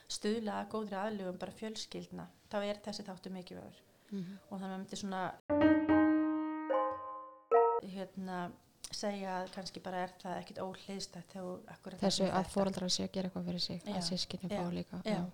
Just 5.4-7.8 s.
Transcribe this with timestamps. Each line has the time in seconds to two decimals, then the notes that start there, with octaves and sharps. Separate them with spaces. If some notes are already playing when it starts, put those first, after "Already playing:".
5.50 D4
5.61 D#4
5.88 D#4 G#4 D#5 G#5 C6
6.70 C5 D#5 G#5 C6
7.51 A#4 F5 A#5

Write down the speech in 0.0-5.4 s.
stuðla góðri aðlugum bara fjölskyldna, þá er þessi þáttu mikið verður mm -hmm. og þannig að maður myndi svona